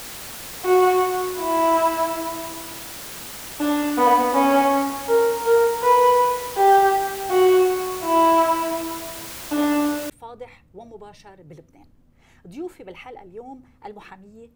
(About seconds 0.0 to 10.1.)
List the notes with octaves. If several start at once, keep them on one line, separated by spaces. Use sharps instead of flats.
F#4
E4
D4
B3
C#4
A#4
A#4
B4
G4
F#4
E4
D4